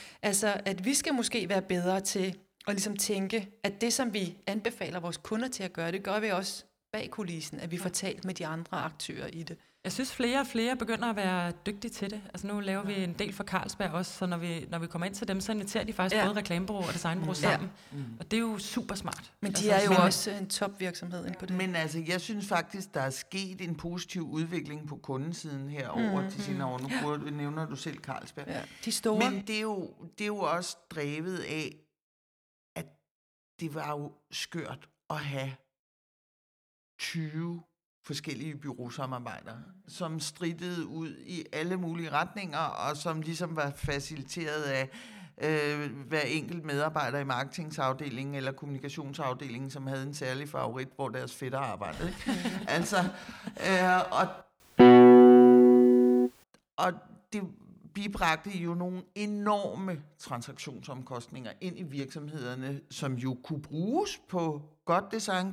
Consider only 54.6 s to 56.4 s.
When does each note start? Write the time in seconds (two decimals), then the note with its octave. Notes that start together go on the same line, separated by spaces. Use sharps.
54.79 B3 F#4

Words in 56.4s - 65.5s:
og det bibragte jo nogle enorme transaktionsomkostninger ind i virksomhederne, som jo kunne bruges på godt design,